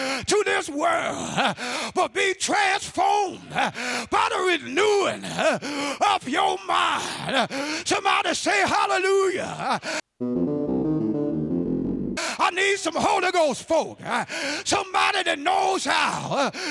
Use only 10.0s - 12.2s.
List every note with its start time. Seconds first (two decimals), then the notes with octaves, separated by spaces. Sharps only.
10.20 B2
10.35 F2
10.47 D3
10.67 C2
10.84 D#3
11.00 A2
11.14 D3
11.32 D#2
11.50 F2
11.65 F1
11.84 F#1
11.97 G1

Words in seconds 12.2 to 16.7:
I need some Holy Ghost folk. Somebody that knows how